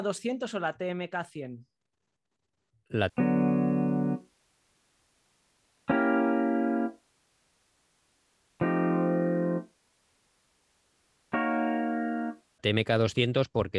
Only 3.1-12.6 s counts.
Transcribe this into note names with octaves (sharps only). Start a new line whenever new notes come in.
D3 F#3 B3
A#3 C#4 E4 G4 A#4
F3 A3 C4 D#4 G4
A#3 D#4 F#4 A#4 C#5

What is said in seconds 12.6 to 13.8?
TMK 200 porque